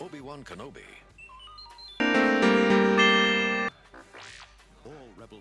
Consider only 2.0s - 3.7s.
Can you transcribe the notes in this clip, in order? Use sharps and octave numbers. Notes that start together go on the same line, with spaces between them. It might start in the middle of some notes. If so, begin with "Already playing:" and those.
Already playing: A#3 C4 D4 E4 G6 A#6 D7 F7
A3 C4
G3 A#3
G3 A#3
D6 A6 C7 E7 G7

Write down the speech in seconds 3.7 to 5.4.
All rebel